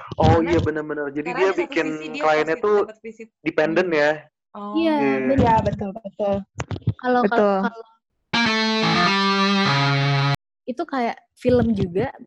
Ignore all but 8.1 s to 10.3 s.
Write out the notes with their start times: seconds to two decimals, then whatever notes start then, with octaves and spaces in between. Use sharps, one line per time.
8.34 A#3
8.46 A3
8.82 E3
8.95 F3
9.05 G3
9.65 C#3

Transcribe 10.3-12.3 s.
itu kayak film juga.